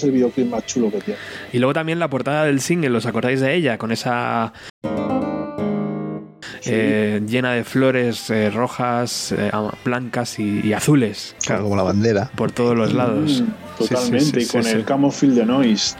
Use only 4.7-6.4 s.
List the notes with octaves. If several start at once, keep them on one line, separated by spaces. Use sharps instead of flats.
D#2 D#3 G#3 D#4
D4
C4
D4
D#2 D#3 G#3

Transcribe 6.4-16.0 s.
Sí. eh, llena de flores eh, rojas, eh, blancas y, y azules Claro, como la bandera. por todos los lados. Mm, Sí, sí, totalmente, sí, y con sí, el sí. Camouflage de Noise.